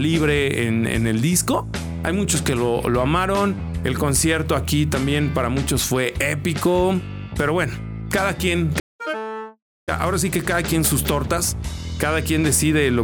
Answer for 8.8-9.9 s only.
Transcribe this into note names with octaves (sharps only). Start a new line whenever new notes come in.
A#4
D#4
A3